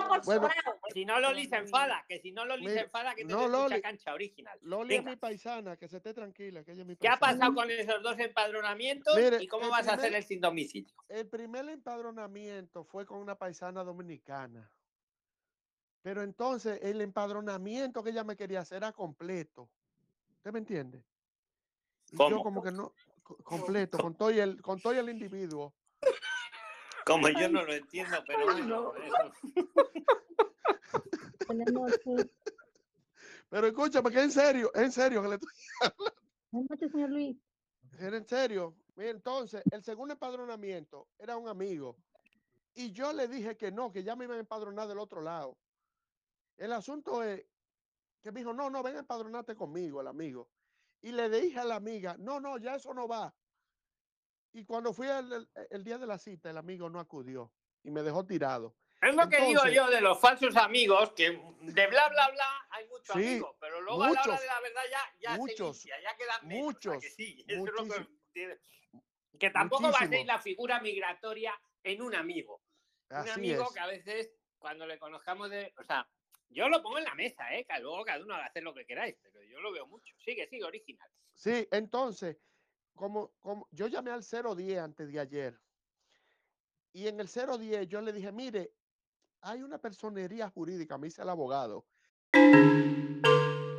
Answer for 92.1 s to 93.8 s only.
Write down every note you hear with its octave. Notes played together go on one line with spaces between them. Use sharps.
D4 E4 C5 G#5
D3 D#3 C#4 G#4
D3 A4 B4 C6 D6